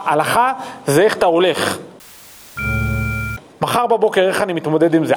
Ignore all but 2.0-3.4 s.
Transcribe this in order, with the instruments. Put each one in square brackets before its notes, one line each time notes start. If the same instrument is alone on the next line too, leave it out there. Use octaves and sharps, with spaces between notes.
[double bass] C#2 A2 [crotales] F6 D7